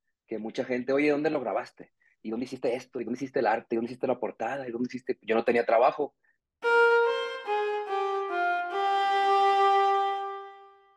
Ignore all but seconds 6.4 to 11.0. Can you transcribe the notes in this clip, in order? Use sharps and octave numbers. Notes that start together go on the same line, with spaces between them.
A#4
C5
G#4
G4
F4
G4